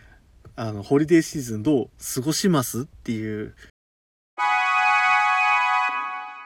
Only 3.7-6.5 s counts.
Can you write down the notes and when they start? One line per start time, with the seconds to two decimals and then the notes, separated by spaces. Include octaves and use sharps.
4.39 F#5 G#5 B5 C#6 D#6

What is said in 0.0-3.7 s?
あの、ホリデーシーズンどう過ごしますっていう、